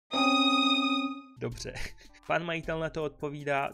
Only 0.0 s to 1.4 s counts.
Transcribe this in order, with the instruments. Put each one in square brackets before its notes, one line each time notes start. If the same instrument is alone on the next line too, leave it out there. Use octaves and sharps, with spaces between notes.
[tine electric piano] C4 C#4 [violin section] D#6